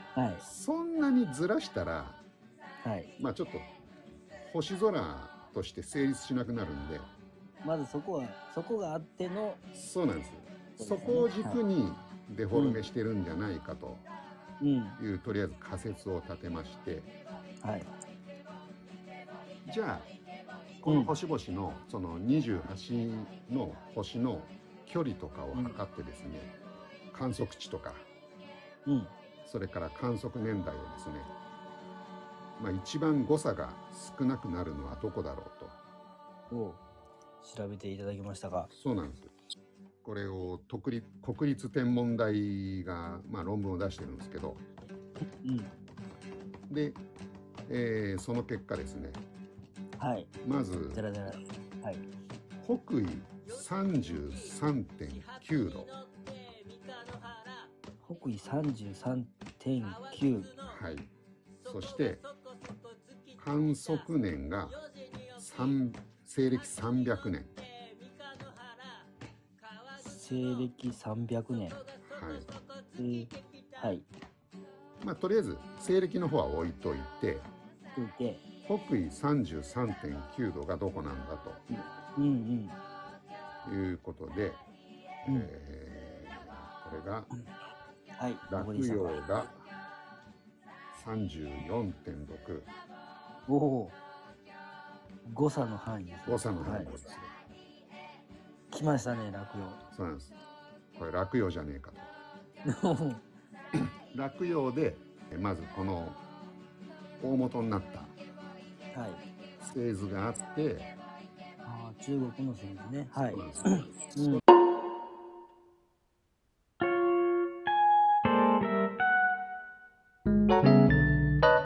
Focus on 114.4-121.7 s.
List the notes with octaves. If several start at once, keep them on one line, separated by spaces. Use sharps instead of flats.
F4 A#5
F4 C#5
G#5
G#3 A#3 A4 C5 D5
G3 A#4 E5
F#5
G1 G#3
F#4 A4 C#5 F#5 A#5
C#3 G3 B3 C#4 G#4 E5
B1 D3 A6
B4 C#5 D#5 A5 F#6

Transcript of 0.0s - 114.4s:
はい。そんなにずらしたらはい。まあちょっと星空として成立しなくなるんで。まずそこはそこがあってのそうなんですそですね。そうこを軸にデフォルメしてるんじゃないかと。うん。いうとりあえず仮説を立てまして。はい。じゃあ この星々のその28の星の 距離とかを測ってですね、観測値とかうん。それから観測年代をですね、まあ、一番誤差が少なくなるのはどこだろうと。を調べていただきましたが。そうなんです。これを国立国立天文台が、まあ、論文を出してるんですけど。うん。で、えーその結果ですねはい。まずじゃらじゃらはい。北緯 33.9度。北緯33.9はい。そして観測年が3 西暦300年。西暦300年。はい。えーはい。まあとりあえず西暦の方は置いといて といて北緯33.9度がどこなんだ うんうんと。いうことで、うん。えーこれがはい落葉が34.6おお誤差の範囲ですね。誤差の範囲ですよ、来ましたね落そうなんです。これ落葉じゃねえかと。葉落葉でえまずこの大元になったはい製図があって、ああ中国の線ですね。はい。そうなんですうん。